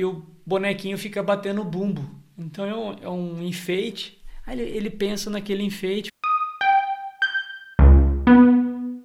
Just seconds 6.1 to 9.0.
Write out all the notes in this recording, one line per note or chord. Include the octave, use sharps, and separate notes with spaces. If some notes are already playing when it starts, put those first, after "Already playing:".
D#6
G5
G6
C#2
B3